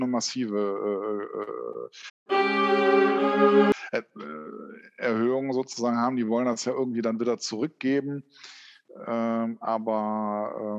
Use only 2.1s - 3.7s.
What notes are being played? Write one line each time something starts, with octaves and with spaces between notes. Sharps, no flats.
G#3 C#4 G4
G#4